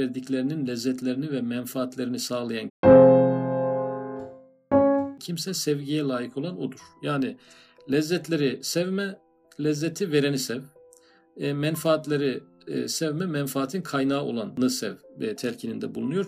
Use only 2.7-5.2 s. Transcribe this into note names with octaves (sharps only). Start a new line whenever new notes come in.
C3 F3 G#3 C5
C#4 C#5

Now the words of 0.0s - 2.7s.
verdiklerinin lezzetlerini ve menfaatlerini sağlayan